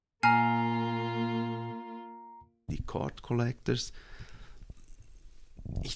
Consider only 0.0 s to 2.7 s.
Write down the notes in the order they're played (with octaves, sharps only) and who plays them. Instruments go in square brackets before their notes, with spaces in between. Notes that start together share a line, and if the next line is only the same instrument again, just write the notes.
[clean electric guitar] A#2 [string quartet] A#3 F4 [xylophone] G#5 F6 [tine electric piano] A#5 C7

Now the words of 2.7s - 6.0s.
die Card Collectors. Ich